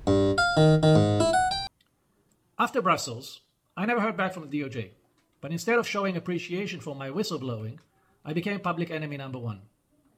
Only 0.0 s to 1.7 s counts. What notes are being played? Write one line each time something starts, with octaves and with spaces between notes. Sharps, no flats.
G2
F5
D#3
D#3
G#2
E4
F#5
G5